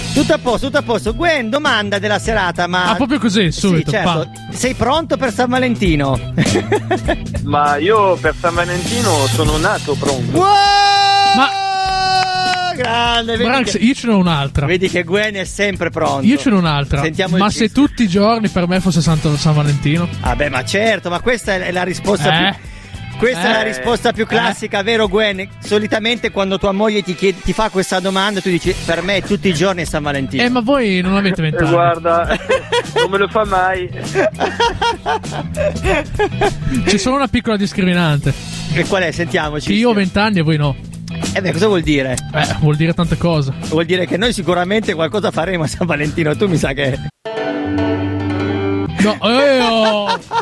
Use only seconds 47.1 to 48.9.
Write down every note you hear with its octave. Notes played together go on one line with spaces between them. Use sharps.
A3
G3 B3 D4
G2
F#3 A3
D4
G3 A3
F#3
G3
D4